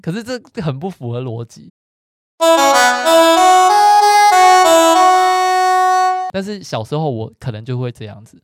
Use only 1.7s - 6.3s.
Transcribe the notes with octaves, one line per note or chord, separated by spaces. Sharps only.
E4
C#4
B3
E4
F#4
G#4
G#4
F#4
E4
F#4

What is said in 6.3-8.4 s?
但是小时候我可能就会这样子。